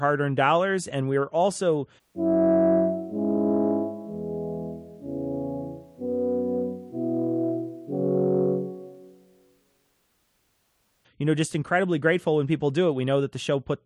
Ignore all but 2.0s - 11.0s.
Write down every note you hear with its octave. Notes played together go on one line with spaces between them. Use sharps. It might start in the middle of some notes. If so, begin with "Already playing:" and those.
F#2 F#3 E4
G#2 G#3 C#4 E4
E2 E3 G#3
E2 C#3 E3 C#4
F#2 F#3 B3
B2 B3 E4
C#3 F#3 B3 F#4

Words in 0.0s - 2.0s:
hard-earned dollars, and we're also,